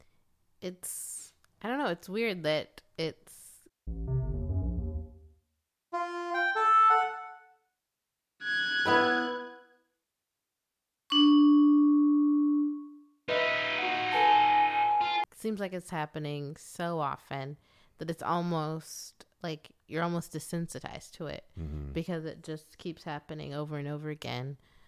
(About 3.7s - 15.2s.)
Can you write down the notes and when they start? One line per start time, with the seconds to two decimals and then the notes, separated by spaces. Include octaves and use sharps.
3.87 A1
4.07 C3
4.22 G1
4.33 D#2
4.49 F#2
4.62 A#1
4.78 D#2
5.93 F4
6.34 G5
6.56 A4
6.90 F#5
8.44 F#6 G#6
8.85 B3 E4 B4
11.10 D4 C#6
13.29 D#4 F4 B4 D#5 E5
13.79 F#4 F#5
14.12 A4 B4 G#5 A5
15.01 F4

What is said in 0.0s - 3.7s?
it's I don't know. It's weird that it's